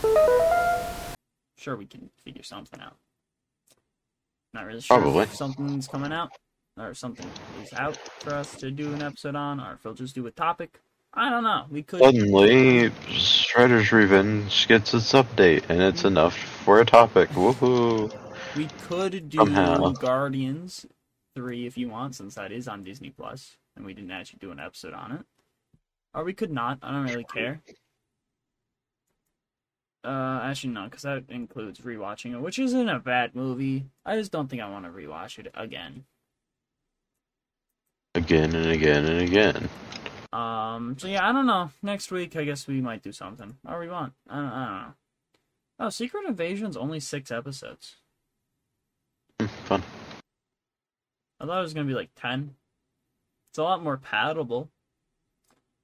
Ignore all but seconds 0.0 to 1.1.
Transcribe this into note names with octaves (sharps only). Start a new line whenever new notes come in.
A4
D#5
B4
E5
F5